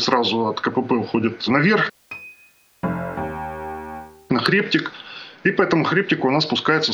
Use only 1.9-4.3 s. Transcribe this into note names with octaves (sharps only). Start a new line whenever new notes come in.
D#7
F1
D#2